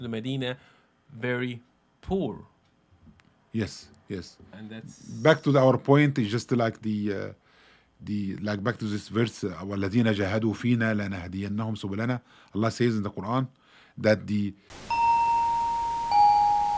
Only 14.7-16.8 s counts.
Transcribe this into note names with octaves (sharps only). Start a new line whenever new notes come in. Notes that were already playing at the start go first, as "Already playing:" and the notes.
A#5
G#5